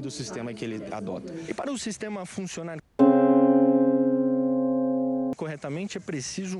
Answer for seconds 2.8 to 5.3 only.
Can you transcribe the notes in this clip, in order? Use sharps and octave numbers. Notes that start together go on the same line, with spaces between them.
C#3 C4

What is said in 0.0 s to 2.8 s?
do sistema que ele adota. E para o sistema funcionar